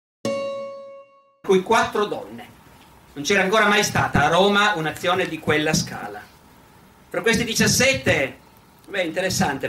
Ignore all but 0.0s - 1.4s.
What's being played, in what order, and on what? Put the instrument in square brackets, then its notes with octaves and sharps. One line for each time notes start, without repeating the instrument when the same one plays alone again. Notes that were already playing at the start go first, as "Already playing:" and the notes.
[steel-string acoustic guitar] C#5